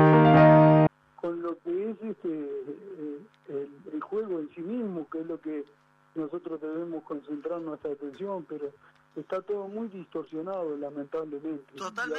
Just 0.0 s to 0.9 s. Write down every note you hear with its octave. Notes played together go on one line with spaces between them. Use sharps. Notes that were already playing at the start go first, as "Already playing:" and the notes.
Already playing: D#3 G4
A#3
F5
D#3 D#5